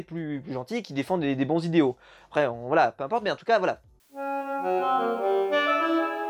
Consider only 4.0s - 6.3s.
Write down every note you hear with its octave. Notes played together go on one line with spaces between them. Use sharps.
C#4
C#4
F#3
C4
A#3
G3
D4
E5
E4
G#4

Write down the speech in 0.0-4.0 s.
plus, gentil qui défend des, bons idéaux. Après, voilà, peu importe, mais en tout cas, voilà,